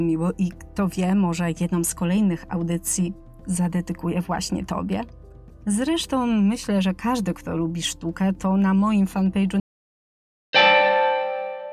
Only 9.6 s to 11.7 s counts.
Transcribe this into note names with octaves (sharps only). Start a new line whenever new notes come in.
C5 D5 G5 A5